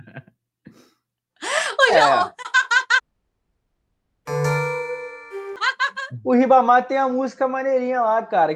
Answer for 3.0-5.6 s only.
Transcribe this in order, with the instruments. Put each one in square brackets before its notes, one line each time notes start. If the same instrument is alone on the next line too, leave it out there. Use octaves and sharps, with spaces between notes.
[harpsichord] D3 [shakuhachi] B4
[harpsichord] D4 A#4
[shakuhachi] G4